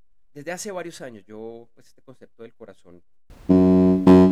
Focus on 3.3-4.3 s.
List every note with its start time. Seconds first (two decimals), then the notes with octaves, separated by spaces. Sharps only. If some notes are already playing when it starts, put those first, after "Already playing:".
3.49 F#2
4.07 F#2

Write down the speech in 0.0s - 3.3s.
desde hace varios años, yo, pues este concepto del corazón